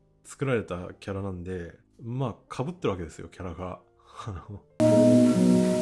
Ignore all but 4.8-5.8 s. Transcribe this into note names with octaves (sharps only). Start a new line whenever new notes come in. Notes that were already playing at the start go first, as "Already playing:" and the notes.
Already playing: A#2 D#4
G#3 B3
B2
F#3 B3
B2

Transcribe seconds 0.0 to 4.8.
作られたキャラなんで、まあ被ってるわけですよ、キャラが。あの、